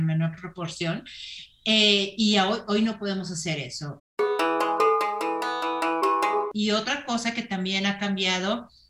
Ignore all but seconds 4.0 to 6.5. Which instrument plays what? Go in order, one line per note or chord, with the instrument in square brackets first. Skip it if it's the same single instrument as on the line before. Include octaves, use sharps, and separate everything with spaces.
[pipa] B3 [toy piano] G#4
[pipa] E3
G#3
[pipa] G#3 [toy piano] A4
[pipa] G#3
E3
B3
E3
E3
[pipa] E3 [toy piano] G4
[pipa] G#3
[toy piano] G#4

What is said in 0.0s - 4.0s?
menor proporción. Eh, y hoy, hoy, no podemos hacer eso.